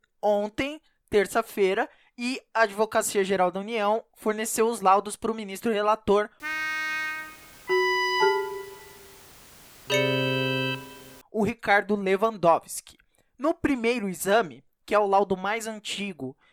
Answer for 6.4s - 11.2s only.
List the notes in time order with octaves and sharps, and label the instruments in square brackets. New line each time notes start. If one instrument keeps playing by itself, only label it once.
[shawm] D#4
[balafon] F#4 [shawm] B5
[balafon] G4 G#4 A5
[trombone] C3 [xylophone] G#4 D5 C#7 [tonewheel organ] B5 E6 G6